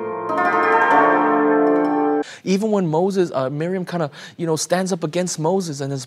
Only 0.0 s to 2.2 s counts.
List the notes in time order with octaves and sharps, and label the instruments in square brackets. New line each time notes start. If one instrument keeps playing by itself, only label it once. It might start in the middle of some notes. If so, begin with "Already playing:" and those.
Already playing: [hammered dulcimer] A2 F3 A3 F4 A#4 C5
D#4
F4
G4
A4
G4
A4
A#4
D3 F3 A3 A4
G4
A4
G4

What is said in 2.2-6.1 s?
Even when Moses, uh, Miriam kind of, you know, stands up against Moses and is